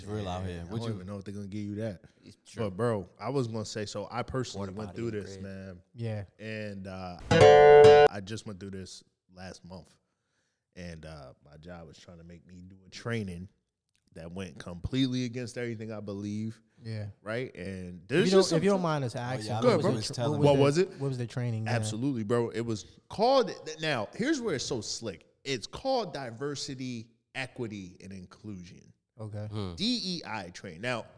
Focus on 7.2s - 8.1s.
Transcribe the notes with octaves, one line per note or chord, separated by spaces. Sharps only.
E3
D3
D3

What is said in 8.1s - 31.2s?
I just went through this last month, and uh, my job was trying to make me do a training that went completely against everything I believe. Yeah. Right, and If there's you, don't, just if you don't mind us asking, yeah, I what, know was what the you was what me. What was it? What was the training? there? Absolutely, bro. It was called now. Here's where it's so slick. It's called diversity, equity, and inclusion. Okay. DEI train. Now,